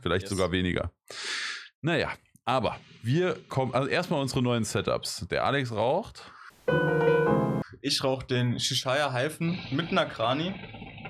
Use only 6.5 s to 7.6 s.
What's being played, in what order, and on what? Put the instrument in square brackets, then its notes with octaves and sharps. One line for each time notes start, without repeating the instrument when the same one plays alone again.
[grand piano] D#2 D3 F3 B4
A#4
A#4
B4
D2 C3 E3 G#3 C5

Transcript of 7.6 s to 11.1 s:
Ich rauche den Shishaya Hyphen mit einer Krani.